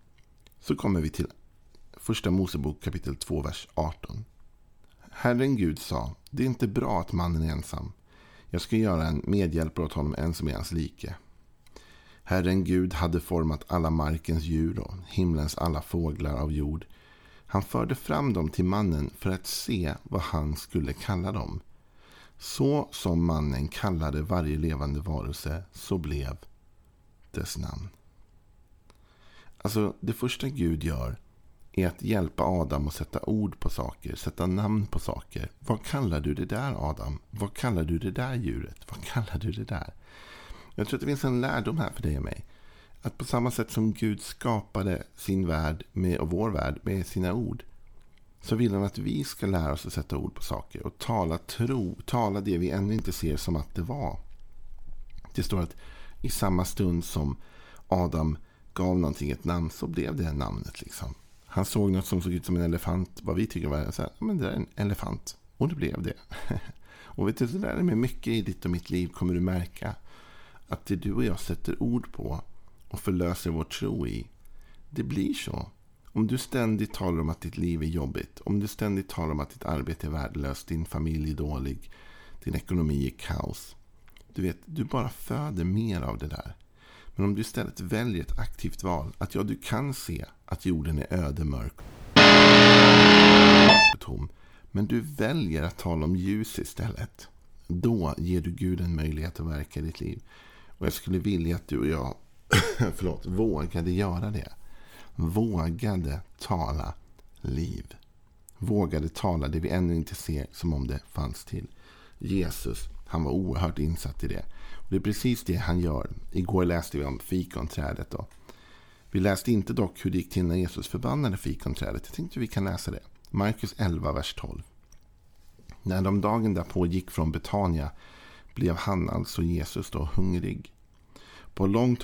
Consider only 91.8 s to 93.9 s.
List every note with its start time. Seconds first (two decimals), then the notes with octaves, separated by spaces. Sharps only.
92.17 G#3 D4
93.69 A5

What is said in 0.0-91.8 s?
Så kommer vi till första Mosebok kapitel 2, vers 18. Herren Gud sa, det är inte bra att mannen är ensam. Jag ska göra en medhjälpare åt honom, en som är hans like. Herren Gud hade format alla markens djur och himlens alla fåglar av jord han förde fram dem till mannen för att se vad han skulle kalla dem. Så som mannen kallade varje levande varelse, så blev dess namn. Alltså, det första Gud gör är att hjälpa Adam att sätta ord på saker, sätta namn på saker. Vad kallar du det där Adam? Vad kallar du det där djuret? Vad kallar du det där? Jag tror att det finns en lärdom här för dig och mig. Att på samma sätt som Gud skapade sin värld med, och vår värld med sina ord. Så vill han att vi ska lära oss att sätta ord på saker. Och tala tro. Tala det vi ännu inte ser som att det var. Det står att i samma stund som Adam gav någonting ett namn så blev det namnet. liksom. Han såg något som såg ut som en elefant. Vad vi tycker var så här, men det är en elefant. Och det blev det. och vet du, så där med mycket i ditt och mitt liv kommer du märka att det du och jag sätter ord på och förlöser vår tro i. Det blir så. Om du ständigt talar om att ditt liv är jobbigt, om du ständigt talar om att ditt arbete är värdelöst, din familj är dålig, din ekonomi är kaos. Du vet, du bara föder mer av det där. Men om du istället väljer ett aktivt val, att ja, du kan se att jorden är öde, mörk